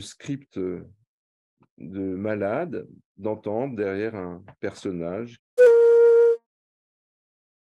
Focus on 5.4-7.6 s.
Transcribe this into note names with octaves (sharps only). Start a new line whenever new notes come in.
B4
A#4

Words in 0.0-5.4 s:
script de malade, d'entendre derrière un personnage